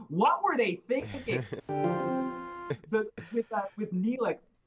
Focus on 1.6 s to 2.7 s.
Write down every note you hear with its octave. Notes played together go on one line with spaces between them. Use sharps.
D3 G4
F3 F4
C4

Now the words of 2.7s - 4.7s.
the, with uh, with Neelix,